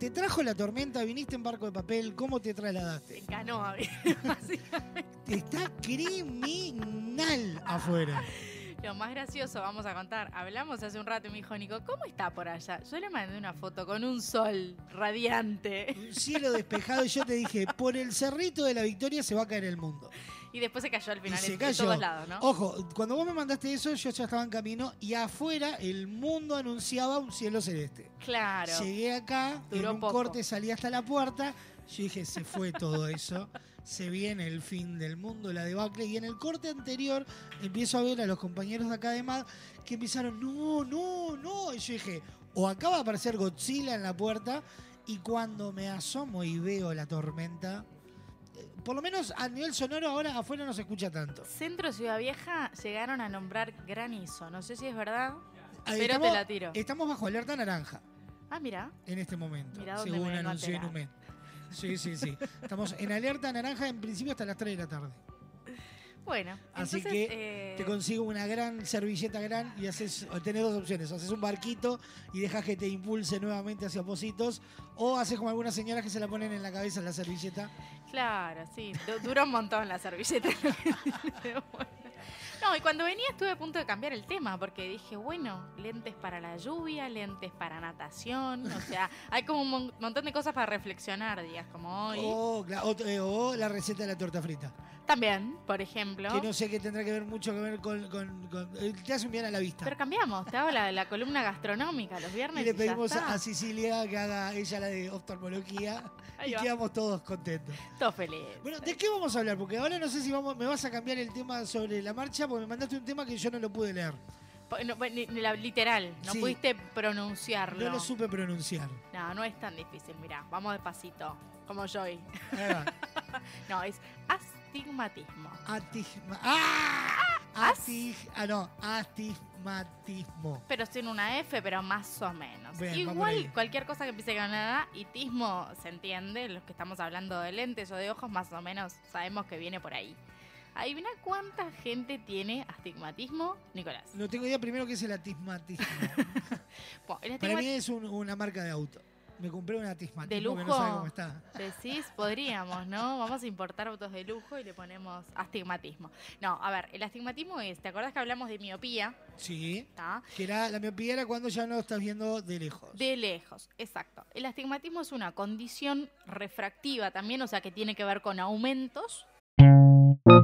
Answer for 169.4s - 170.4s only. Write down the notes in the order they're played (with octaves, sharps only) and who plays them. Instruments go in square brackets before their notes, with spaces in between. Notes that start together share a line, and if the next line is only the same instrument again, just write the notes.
[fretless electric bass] C#3
[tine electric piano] A#2 F3 D#6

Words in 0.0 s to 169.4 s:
¿Te trajo la tormenta? ¿Viniste en barco de papel? ¿Cómo te trasladaste? En canoa, básicamente. Está criminal afuera. Lo más gracioso, vamos a contar. Hablamos hace un rato y me dijo Nico, ¿cómo está por allá? Yo le mandé una foto con un sol radiante. Un cielo despejado y yo te dije, por el cerrito de la victoria se va a caer el mundo. Y después se cayó al Y final se en, cayó. todos lados, ¿no? Ojo, cuando vos me mandaste eso, yo ya estaba en camino y afuera el mundo anunciaba un cielo celeste. Claro. Llegué acá, Duró en un poco. corte salí hasta la puerta. Yo dije, se fue todo eso. Se viene el fin del mundo, la debacle. Y en el corte anterior empiezo a ver a los compañeros de acá de MAD que empezaron, no, no, no. Y yo dije, o acaba de aparecer Godzilla en la puerta. Y cuando me asomo y veo la tormenta, por lo menos a nivel sonoro ahora afuera no se escucha tanto. Centro Ciudad Vieja llegaron a nombrar granizo. No sé si es verdad, Ahí pero estamos- te la tiro. Estamos bajo alerta naranja. Ah, mira. en este momento, Mirá dónde según me anunció. Inumet. Sí, sí, sí. Estamos en alerta naranja en principio hasta las 3 de la tarde. Bueno, Así entonces, que eh, te consigo una gran servilleta gran y haces, tenés dos opciones. Haces un barquito y dejas que te impulse nuevamente hacia Positos. O haces como algunas señoras que se la ponen en la cabeza la servilleta. Claro, sí. du- Dura un montón la servilleta. No, y cuando venía estuve a punto de cambiar el tema porque dije, bueno, lentes para la lluvia, lentes para natación, o sea, hay como un mon- montón de cosas para reflexionar días como hoy. O, cla- o- eh, o la receta de la torta frita. También, por ejemplo. Que no sé que tendrá que ver mucho que ver con... con- con- eh, te hace un bien a la vista. Pero cambiamos, te hago la, la columna gastronómica los viernes. Y le pedimos a, a Cecilia que haga ella la de oftalmología y quedamos todos contentos. Todo feliz. Bueno, ¿de qué vamos a hablar? Porque ahora no sé si vamos, me vas a cambiar el tema sobre la marcha, porque me mandaste un tema que yo no lo pude leer. No, literal, no Sí. pudiste pronunciarlo. No lo supe pronunciar. No, no es tan difícil, mirá, vamos despacito, como yo hoy. Ahí va. No, es astigmatismo. ¡Ah! ¿As? Atig- ah, no, astigmatismo. Pero sin una F, pero más o menos. Bien. Igual, cualquier cosa que empiece con una A, y tismo se entiende, los que estamos hablando de lentes o de ojos, más o menos sabemos que viene por ahí. Adivina cuánta gente tiene astigmatismo, Nicolás. No tengo idea primero qué es el. Bueno, el Para mí es un- una marca de auto. Me compré un atismatismo de lujo. que no sabe cómo está. Decís, podríamos, ¿no? Vamos a importar autos de lujo y le ponemos astigmatismo. No, a ver, el astigmatismo es, ¿te acordás que hablamos de miopía? Sí. ¿Está? Que era, la miopía era cuando ya no estás viendo de lejos. De lejos, exacto. El astigmatismo es una condición refractiva también, o sea que tiene que ver con aumentos,